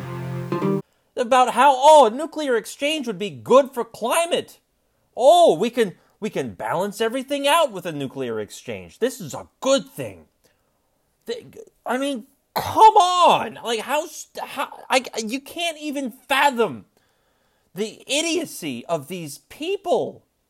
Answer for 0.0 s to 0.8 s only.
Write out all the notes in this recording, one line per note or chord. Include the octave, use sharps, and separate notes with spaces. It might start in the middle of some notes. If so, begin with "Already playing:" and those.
Already playing: F2 C3 F3
F3
D#3 G3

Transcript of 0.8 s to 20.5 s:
About how, oh, a nuclear exchange would be good for climate. Oh, we can, we can balance everything out with a nuclear exchange. This is a good thing. I mean, come on! Like how, how I, you can't even fathom the idiocy of these people.